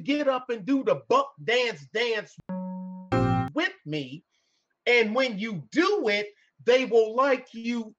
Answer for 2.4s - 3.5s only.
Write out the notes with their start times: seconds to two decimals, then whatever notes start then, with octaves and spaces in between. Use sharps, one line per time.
2.49 F#3
3.12 G#1 A#2 F3 C4 G4 F6